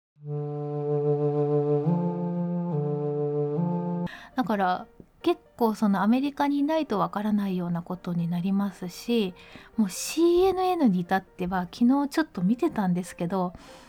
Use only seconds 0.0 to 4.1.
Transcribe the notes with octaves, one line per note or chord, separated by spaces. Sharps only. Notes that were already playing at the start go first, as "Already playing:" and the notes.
D3
F3
D3
F3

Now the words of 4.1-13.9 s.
だから結構そのアメリカにいないとわからないようなことになりますし もう CNN に至っては昨日ちょっと見てたんですけど